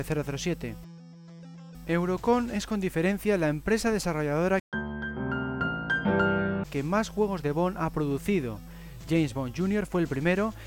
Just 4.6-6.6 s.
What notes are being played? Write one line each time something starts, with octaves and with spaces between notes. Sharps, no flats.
D2 G6
G6
C3 G3
F6
A1 F6
G6
G2 E3 G3
F6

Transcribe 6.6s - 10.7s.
que más juegos de Bond ha producido. James Bond Jr. fue el primero